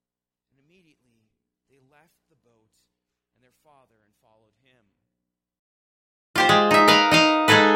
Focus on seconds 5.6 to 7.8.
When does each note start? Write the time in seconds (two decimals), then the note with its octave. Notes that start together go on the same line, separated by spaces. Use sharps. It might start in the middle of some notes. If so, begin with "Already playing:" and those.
6.36 F4 G4 C5
6.49 G#3
6.71 D#4 E5
6.88 A#4 B4 F5
7.11 D#4 D#5 F5
7.48 G#3 D#4 G#4 A4 B4